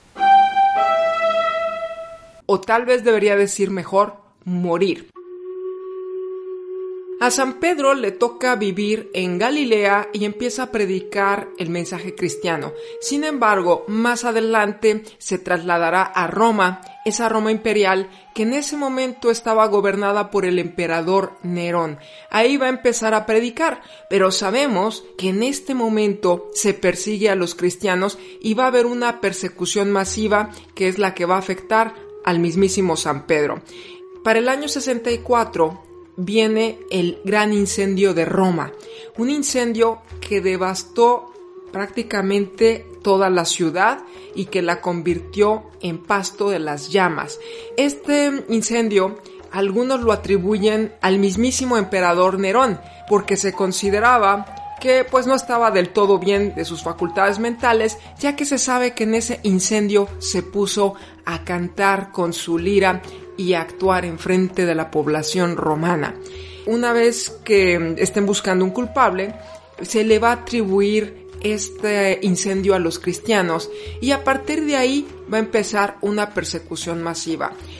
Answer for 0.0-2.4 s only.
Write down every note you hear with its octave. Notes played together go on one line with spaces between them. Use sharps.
G5
E5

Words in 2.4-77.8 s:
o tal vez debería decir mejor, morir. A San Pedro le toca vivir en Galilea y empieza a predicar el mensaje cristiano. Sin embargo, más adelante se trasladará a Roma, esa Roma imperial que en ese momento estaba gobernada por el emperador Nerón. Ahí va a empezar a predicar, pero sabemos que en este momento se persigue a los cristianos y va a haber una persecución masiva que es la que va a afectar al mismísimo San Pedro. Para el año 64, viene el gran incendio de Roma, un incendio que devastó prácticamente toda la ciudad y que la convirtió en pasto de las llamas. Este incendio algunos lo atribuyen al mismísimo emperador Nerón, porque se consideraba que pues no estaba del todo bien de sus facultades mentales, ya que se sabe que en ese incendio se puso a cantar con su lira y actuar en frente de la población romana. Una vez que estén buscando un culpable, se le va a atribuir este incendio a los cristianos y a partir de ahí va a empezar una persecución masiva.